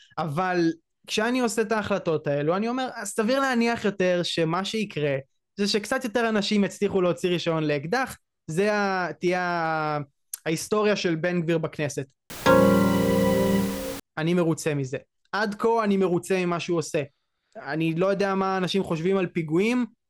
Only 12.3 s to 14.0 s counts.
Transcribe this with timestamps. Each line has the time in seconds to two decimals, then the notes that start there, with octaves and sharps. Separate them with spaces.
12.46 E2 A#2 F3 G3 C#4 A#4 C5 B5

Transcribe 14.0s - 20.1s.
אני מרוצה מזה. עד כה אני מרוצה ממה שהוא עושה. אני לא יודע מה אנשים חושבים על פיגועים,